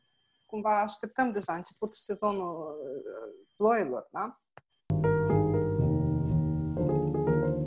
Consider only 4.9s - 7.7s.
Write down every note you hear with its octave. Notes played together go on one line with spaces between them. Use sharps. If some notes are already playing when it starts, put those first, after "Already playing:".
Already playing: G#1 G2 D#3
A#4
G#1 G2 D#3 G#4
A#4
F1 D#2 D#3
F1 D#2 D#3
D#2 D3 F3 C5
G#4
G#4
D#2 D3 F3 A#4
C5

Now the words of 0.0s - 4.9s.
cumva așteptăm deja începutul sezonul eh, ploilor, da?